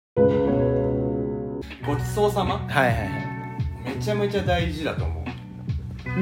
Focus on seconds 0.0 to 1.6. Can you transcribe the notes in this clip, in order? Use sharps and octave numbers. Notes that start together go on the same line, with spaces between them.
C#2 B4
B2 C#5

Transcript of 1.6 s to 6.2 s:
ごちそうさまはいはいはめちゃめちゃ大事だと思う。